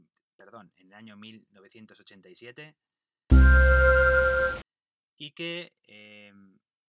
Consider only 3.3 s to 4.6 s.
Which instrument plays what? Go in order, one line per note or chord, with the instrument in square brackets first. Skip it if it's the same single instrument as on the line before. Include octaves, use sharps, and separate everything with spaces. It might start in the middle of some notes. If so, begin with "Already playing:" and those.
[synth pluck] C2 [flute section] C5 F6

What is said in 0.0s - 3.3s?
perdón, en el año 1987,